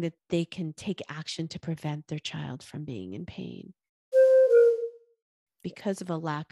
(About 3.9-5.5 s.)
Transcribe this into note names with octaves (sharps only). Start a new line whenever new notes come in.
C5
A#4